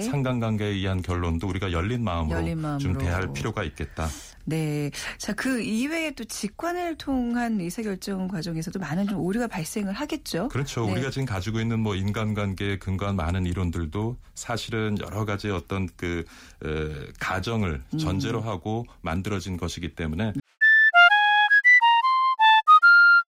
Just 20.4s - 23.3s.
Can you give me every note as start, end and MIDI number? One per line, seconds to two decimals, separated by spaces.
20.61 20.89 93
20.93 21.08 77
21.10 21.49 80
21.50 21.59 92
21.64 21.78 95
21.81 22.00 82
22.03 22.33 84
22.39 22.59 81
22.67 22.77 87
22.83 23.19 89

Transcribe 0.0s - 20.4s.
상관관계에 의한 결론도 우리가 열린 마음으로, 열린 좀. 대할 필요가 있겠다. 네. 자, 그 이외에 또 직관을 통한 의사결정 과정에서도 많은 좀 오류가 발생을 하겠죠. 그렇죠. 네. 우리가 지금 가지고 있는 뭐 인간관계에 근거한 많은 이론들도 사실은 여러 가지 어떤 그 에, 가정을 전제로 하고 만들어진 것이기 때문에 음.